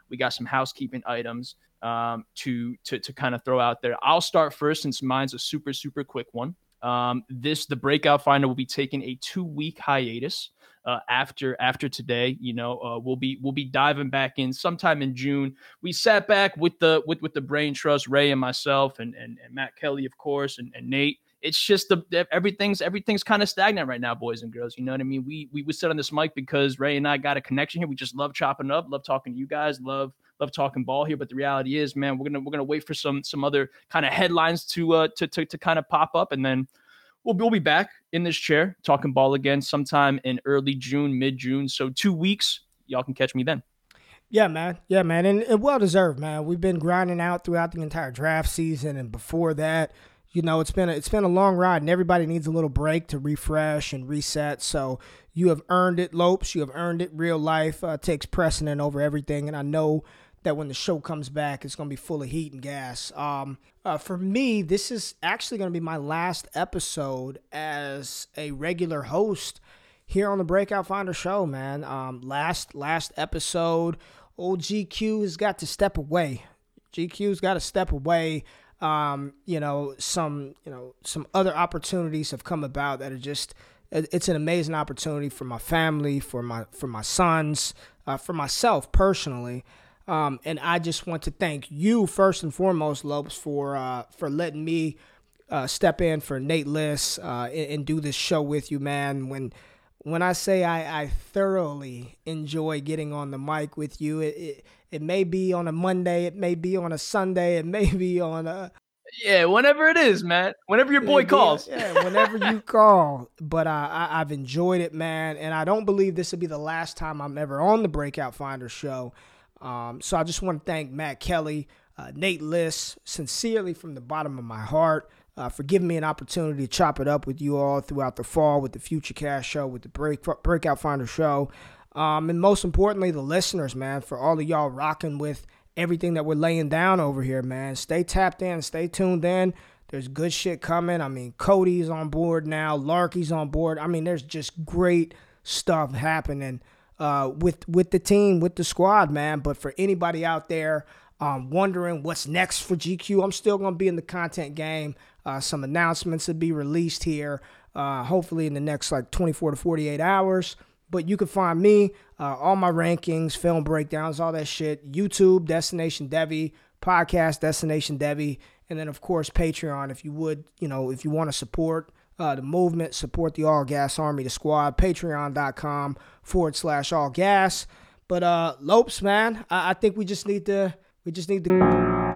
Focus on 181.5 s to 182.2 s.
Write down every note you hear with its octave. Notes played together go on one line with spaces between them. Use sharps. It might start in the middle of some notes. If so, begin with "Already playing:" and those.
Already playing: F#3
A#1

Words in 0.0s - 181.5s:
We got some housekeeping items um, to to to kind of throw out there. I'll start first since mine's a super super quick one. Um, this the breakout finder will be taking a two week hiatus uh, after after today. You know, uh, we'll be we'll be diving back in sometime in June. We sat back with the with with the brain trust, Ray and myself, and and, and Matt Kelly, of course, and, and Nate. It's just the everything's everything's kind of stagnant right now, boys and girls. You know what I mean? We we we sit on this mic because Ray and I got a connection here. We just love chopping up, love talking to you guys, love love talking ball here. But the reality is, man, we're gonna we're gonna wait for some some other kind of headlines to uh to to, to kind of pop up, and then we'll, we'll be back in this chair talking ball again sometime in early June, mid June. So two weeks. Y'all can catch me then. Yeah, man. Yeah, man. And, and well deserved, man. We've been grinding out throughout the entire draft season and before that. You know, it's been a, it's been a long ride and everybody needs a little break to refresh and reset. So you have earned it, Lopes. You have earned it. Real life uh, takes precedent over everything. And I know that when the show comes back, it's going to be full of heat and gas. Um, uh, for me, this is actually going to be my last episode as a regular host here on the Breakout Finder show, man. Um, last last episode, old GQ has got to step away. GQ's got to step away. Um, you know, some you know some other opportunities have come about that are just it's an amazing opportunity for my family, for my for my sons, uh, for myself personally. Um, and I just want to thank you first and foremost, Lopes, for uh, for letting me uh, step in for Nate Liss uh, and, and, do this show with you, man. When when I say I, I thoroughly enjoy getting on the mic with you, it, it, it may be on a Monday, it may be on a Sunday, it may be on a yeah, whenever it is, man. Whenever your boy calls. Yeah, whenever you call. But uh, I, I've enjoyed it, man. And I don't believe this will be the last time I'm ever on the Breakout Finder show. Um, so I just want to thank Matt Kelly, uh, Nate Liss, sincerely from the bottom of my heart uh, for giving me an opportunity to chop it up with you all throughout the fall with the Future Cast show, with the Break Breakout Finder show. Um, and most importantly, the listeners, man, for all of y'all rocking with everything that we're laying down over here, man. Stay tapped in, stay tuned in. There's good shit coming. I mean, Cody's on board now, Larky's on board. I mean, there's just great stuff happening uh, with with the team, with the squad, man. But for anybody out there um, wondering what's next for GQ, I'm still gonna be in the content game. Uh, some announcements will be released here, uh, hopefully in the next like 24 to 48 hours. But you can find me, uh, all my rankings, film breakdowns, all that shit. YouTube, Destination Devy, podcast, Destination Devy, and then of course Patreon. If you would, you know, if you want to support uh, the movement, support the All Gas Army, the squad. Patreon.com forward slash All Gas. But uh, Lopes, man, I, I think we just need to we just need to